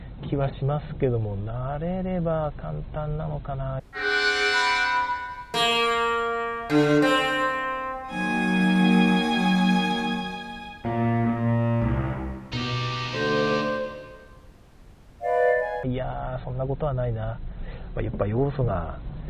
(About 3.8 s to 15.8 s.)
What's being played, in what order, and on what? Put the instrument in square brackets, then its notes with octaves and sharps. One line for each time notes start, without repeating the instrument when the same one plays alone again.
[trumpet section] C4 D4 F#5 [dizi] G#4
[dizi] B5
[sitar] A#3
D3
C4
[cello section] D#3 F#3 A#3 [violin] G#5 D#6
[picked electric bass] A#2
A#2
C2
[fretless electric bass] B2 [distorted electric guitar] D#4 G4
[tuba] D2 [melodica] C5
[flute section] B4 D5 D#5 F5
G#5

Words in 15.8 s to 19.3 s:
いやーそんなことはないな、まあ、やっぱ要素が